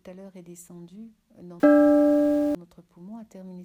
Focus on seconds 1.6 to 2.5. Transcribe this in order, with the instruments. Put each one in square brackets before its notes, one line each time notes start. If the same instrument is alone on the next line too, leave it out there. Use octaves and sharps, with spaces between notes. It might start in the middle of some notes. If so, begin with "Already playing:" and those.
[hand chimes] D4 D5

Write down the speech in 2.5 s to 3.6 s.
notre poumon a terminé